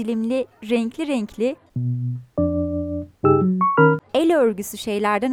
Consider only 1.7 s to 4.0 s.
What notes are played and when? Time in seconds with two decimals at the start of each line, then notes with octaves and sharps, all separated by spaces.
1.76 B2
2.38 F2 D4 D5
3.23 G2 C#3 D#4 G4 G#4 E6
3.42 F#3
3.61 C#6
3.77 D#3 C#4 A#4 B5 F6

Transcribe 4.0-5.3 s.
el örgüsü şeylerden